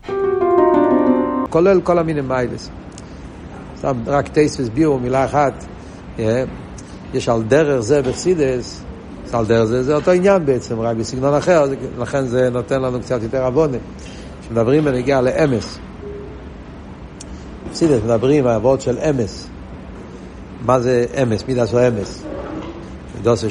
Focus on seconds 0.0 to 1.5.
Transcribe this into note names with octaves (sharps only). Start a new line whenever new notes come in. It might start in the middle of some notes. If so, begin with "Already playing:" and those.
G4
F#4
F4
D#4
D4
C4
C4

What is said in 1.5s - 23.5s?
כולל כל המיני מיילס. סתם רק טייס הסבירו מילה אחת, אה, יש על דרך זה בחסידס, על דרך זה, זה אותו עניין בעצם, רק בסגנון אחר, לכן זה נותן לנו קצת יותר עוונה. כשמדברים בנגיעה לאמס, בחסידס מדברים על עבוד של אמס, מה זה אמס, מי דעשו אמס. דוסו